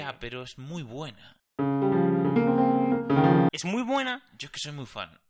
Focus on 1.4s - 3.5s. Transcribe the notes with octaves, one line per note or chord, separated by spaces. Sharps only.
C#3
G3
F3
C#3
A#3
C4
C4
A#3
C#3
D#3
F3
D#3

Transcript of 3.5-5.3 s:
Es muy buena, Yo es que soy muy fan.